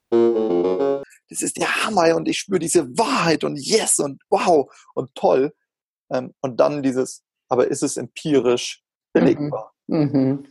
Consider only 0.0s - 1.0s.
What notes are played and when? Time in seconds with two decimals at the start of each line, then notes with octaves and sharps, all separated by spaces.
0.12 A#2
0.34 A2
0.49 F2
0.63 F#2
0.79 C#3